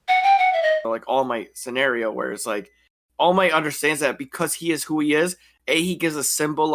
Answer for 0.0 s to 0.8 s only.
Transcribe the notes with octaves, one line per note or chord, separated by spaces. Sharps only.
F#5
G5
F#5
E5
D#5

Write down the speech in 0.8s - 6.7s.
like All Might scenario where it's like All Might understands that because he is who he is, a he gives a symbol